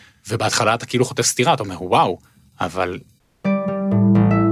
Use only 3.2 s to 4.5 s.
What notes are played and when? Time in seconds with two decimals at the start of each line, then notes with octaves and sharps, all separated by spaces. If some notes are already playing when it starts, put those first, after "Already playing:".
3.44 G3 D5
3.68 G3
3.91 A2
4.15 A1
4.31 E5